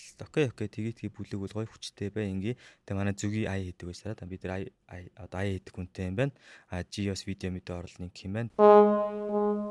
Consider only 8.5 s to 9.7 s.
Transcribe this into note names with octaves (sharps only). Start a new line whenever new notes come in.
G#3
G#3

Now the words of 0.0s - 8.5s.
л окей окей тэгээд тгий бүлэг бол гой хүчтэй бай ингээ тэгээ манай зүгийн ай хийдэг байсараа бид нар ай одоо ай хийдэг хүнтэй юм байна. А GOS видео мэдээ нэг юм байна.